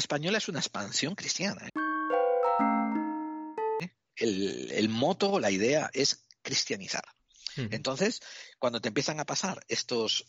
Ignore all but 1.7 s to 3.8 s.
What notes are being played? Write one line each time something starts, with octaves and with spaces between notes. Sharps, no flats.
D#4 C#6 G6
B4 C5 F5 G5
F5 G5 A#5 E6
A3 C#4 C7
D#4 A#5
A4 A5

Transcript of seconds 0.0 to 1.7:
española es una expansión cristiana.